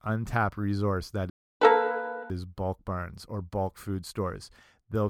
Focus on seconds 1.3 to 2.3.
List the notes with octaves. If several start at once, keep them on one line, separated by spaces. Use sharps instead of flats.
A#3 A4 B4